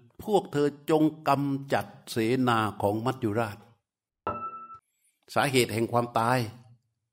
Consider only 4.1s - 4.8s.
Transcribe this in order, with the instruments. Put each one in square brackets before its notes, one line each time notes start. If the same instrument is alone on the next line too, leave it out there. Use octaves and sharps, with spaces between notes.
[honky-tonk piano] E6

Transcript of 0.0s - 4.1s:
พวกเธอจงกำจัดเสนาของมัจจุราช